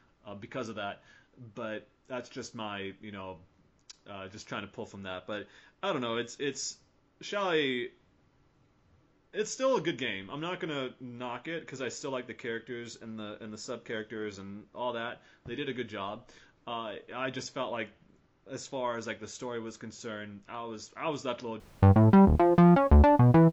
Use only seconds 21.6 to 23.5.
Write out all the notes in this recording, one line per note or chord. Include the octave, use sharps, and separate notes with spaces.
G2
A2
G3
D#1
F3
F3
C#4
D2
D4
B2
E3